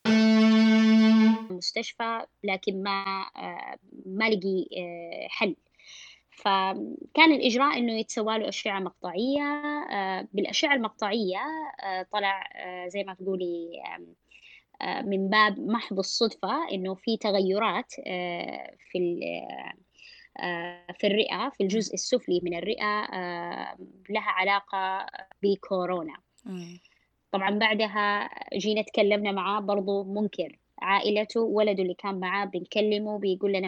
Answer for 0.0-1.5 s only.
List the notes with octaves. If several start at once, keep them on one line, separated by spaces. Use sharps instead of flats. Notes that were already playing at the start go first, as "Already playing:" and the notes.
A3